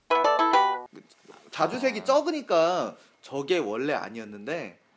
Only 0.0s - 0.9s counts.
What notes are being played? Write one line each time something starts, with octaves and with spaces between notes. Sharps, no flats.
E3 B3 B4 E5
A4 D5
E4 A4
B2 B3 G4 B4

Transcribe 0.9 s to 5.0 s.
자주색이 아. 적으니까 저게 원래 아니었는데